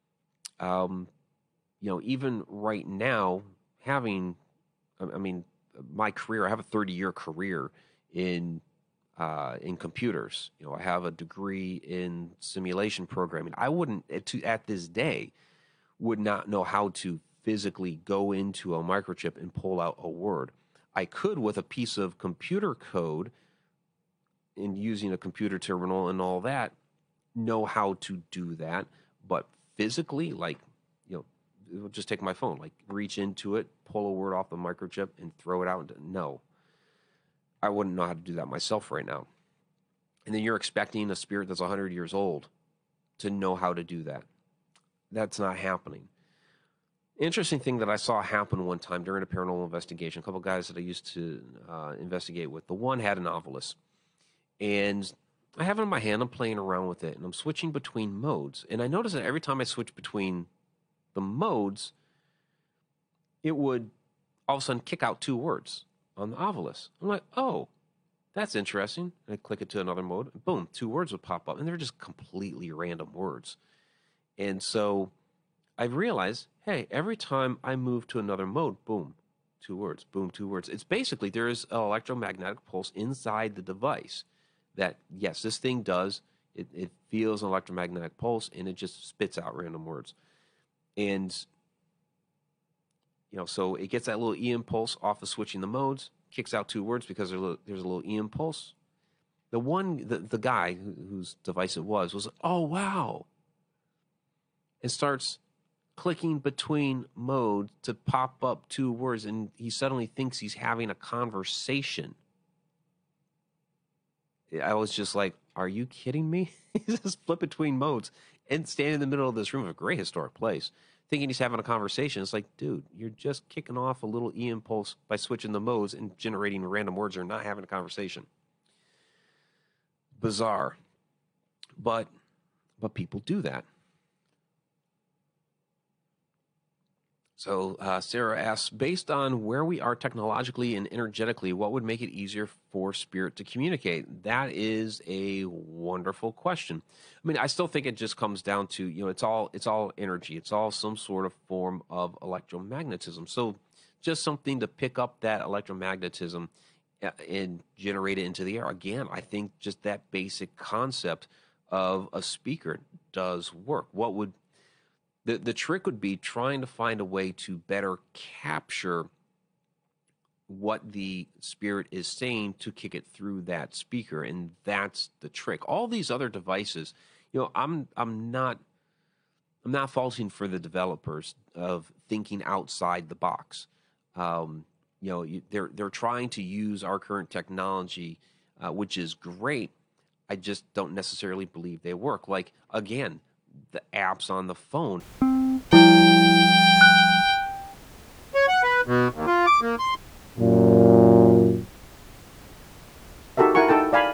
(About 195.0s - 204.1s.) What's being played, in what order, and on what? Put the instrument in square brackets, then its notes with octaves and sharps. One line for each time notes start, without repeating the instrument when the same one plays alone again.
[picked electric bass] C4
[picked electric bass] F3 G3 [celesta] E4 [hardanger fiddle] G5
[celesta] F#6
[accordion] C#5
F#5
B4
B2
D#2
F4
D6
A#3
C6
[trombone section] F#2 A#2
[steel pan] D#4 F#4 G4 A4 A#4 E5
E4 A#4 F#5 G#5 C#6
D#4 A4 G5 A5
D5 F5 G#5 B5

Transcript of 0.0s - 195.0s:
Um, you know, even right now, having, I mean, my career, I have a 30 year career in uh, in computers. You know, I have a degree in simulation programming. I wouldn't at, at this day would not know how to physically go into a microchip and pull out a word. I could with a piece of computer code and using a computer terminal and all that know how to do that, but physically like know just take my phone like reach into it, pull a word off the microchip and throw it out no. I wouldn't know how to do that myself right now. And then you're expecting a spirit that's 100 years old to know how to do that. That's not happening. Interesting thing that I saw happen one time during a paranormal investigation. A couple guys that I used to uh, investigate with. The one had an Ovilus, and I have it in my hand. I'm playing around with it, and I'm switching between modes. And I noticed that every time I switch between the modes, it would all of a sudden kick out two words on the Ovilus. I'm like, oh, that's interesting. And I click it to another mode, and boom, two words would pop up, and they're just completely random words. And so I realized, hey, every time I move to another mode, boom, two words, boom, two words. It's basically there is an electromagnetic pulse inside the device that, yes, this thing does. It, it feels an electromagnetic pulse and it just spits out random words. And you know, so it gets that little E impulse off of switching the modes, kicks out two words because there's a little, E impulse. The one, the, the guy whose device it was, was, oh, wow. It starts clicking between modes to pop up two words, and he suddenly thinks he's having a conversation. I was just like, are you kidding me? he's just flip between modes and stand in the middle of this room, of a great historic place thinking he's having a conversation. It's like, dude, you're just kicking off a little E impulse by switching the modes and generating random words or not having a conversation. Bizarre. But but people do that. So uh, Sarah asks, based on where we are technologically and energetically, what would make it easier for spirit to communicate? That is a wonderful question. I mean, I still think it just comes down to you know, it's all it's all energy. It's all some sort of form of electromagnetism. So just something to pick up that electromagnetism uh, and generate it into the air. Again, I think just that basic concept of a speaker does work. What would the the trick would be trying to find a way to better capture what the spirit is saying to kick it through that speaker and that's the trick. All these other devices you know i'm i'm not i'm not faulting for the developers of thinking outside the box. Um, you know they're they're trying to use our current technology uh, which is great. I just don't necessarily believe they work. Like again the apps on the phone.